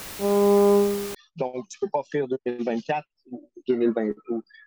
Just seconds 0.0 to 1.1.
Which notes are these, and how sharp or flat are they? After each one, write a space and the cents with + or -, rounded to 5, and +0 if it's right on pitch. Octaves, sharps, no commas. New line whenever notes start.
G#3 -45